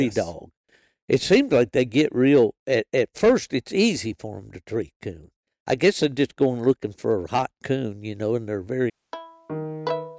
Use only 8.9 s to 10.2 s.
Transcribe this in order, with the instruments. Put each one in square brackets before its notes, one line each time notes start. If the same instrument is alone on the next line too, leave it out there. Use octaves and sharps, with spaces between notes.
[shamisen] E4
[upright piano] D#3
[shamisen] B4 C#5 E5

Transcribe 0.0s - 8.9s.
Yes. dog, it seems like they get real. At, at first, it's easy for them to tree coon. I guess they're just going looking for a hot coon, you know, and they're very